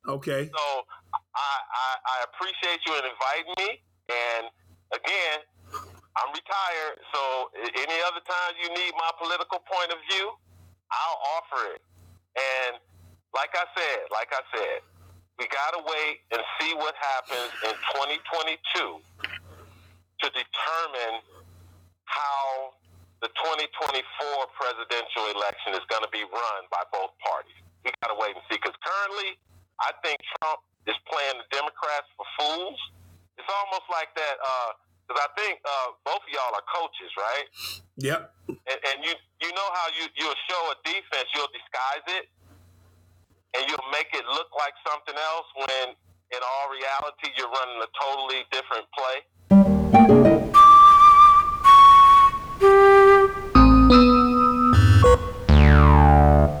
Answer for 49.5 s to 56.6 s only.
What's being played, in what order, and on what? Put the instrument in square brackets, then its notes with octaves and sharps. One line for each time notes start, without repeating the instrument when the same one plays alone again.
[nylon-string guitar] G3
D#2
A3 A#3 G5
C3 A#3 D4 G#4
D3 E4 A#4 D#5
[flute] D6
C#6
G4
[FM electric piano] A1 C4 D#6
B3 D#6 E6
[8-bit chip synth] F2 G#2
B1 B4 C#6
[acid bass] D2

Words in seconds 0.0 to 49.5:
Okay. So I, I I appreciate you inviting me. And again, I'm retired, so any other time you need my political point of view, I'll offer it. And like I said, like I said, we gotta wait and see what happens in 2022 to determine how the 2024 presidential election is going to be run by both parties. We got to wait and see because currently, I think Trump is playing the Democrats for fools. It's almost like that because uh, I think uh, both of y'all are coaches, right? Yep. And, and you you know how you you'll show a defense, you'll disguise it, and you'll make it look like something else when in all reality you're running a totally different play.